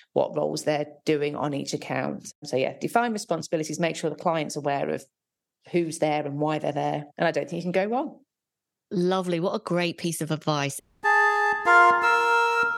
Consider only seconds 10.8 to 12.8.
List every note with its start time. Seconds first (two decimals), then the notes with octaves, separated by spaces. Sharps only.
11.04 G#4 A5
11.66 F4 A#4 F5
12.03 A#4 E6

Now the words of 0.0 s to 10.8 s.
what roles they're doing on each account. So yeah, define responsibilities, make sure the client's aware of who's there and why they're there. And I don't think you can go wrong. Lovely. What a great piece of advice.